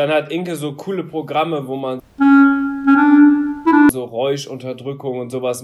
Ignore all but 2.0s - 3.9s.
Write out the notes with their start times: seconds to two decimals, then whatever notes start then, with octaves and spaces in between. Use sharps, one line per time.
2.20 C#4
2.87 C#4
2.97 D4
3.67 E4
3.72 D4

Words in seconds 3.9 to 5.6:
so Räuschunterdrückung und sowas